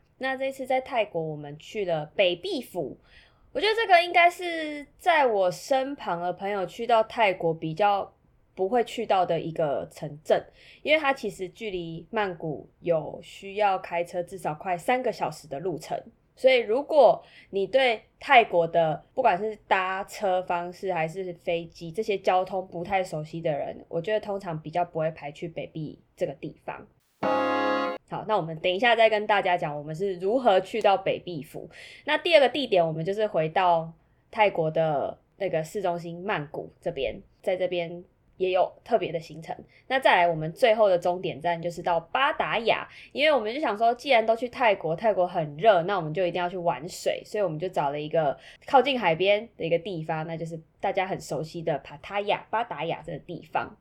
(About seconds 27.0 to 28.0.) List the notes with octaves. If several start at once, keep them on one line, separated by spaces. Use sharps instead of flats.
G#2 G#3 C#4 F4 G#4 C5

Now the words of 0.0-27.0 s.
那这次在泰国，我们去了北壁府，我觉得这个应该是在我身旁的朋友去到泰国比较不会去到的一个城镇，因为它其实距离曼谷有需要开车至少快三个小时的路程。所以，如果你对泰国的不管是搭车方式还是飞机这些交通不太熟悉的人，我觉得通常比较不会排去北壁这个地方。